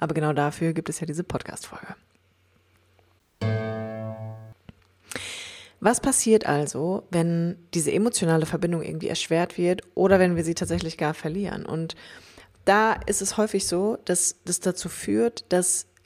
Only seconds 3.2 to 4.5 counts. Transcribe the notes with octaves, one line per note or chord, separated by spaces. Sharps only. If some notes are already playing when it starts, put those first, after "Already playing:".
A2